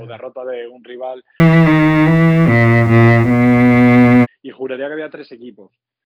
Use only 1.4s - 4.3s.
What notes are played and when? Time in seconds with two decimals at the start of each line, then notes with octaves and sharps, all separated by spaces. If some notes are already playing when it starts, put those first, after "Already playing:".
Already playing: E3
1.66 D#3
2.07 E3
2.48 A#2
2.89 A#2
3.30 B2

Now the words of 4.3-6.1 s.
y juraría que había tres equipos.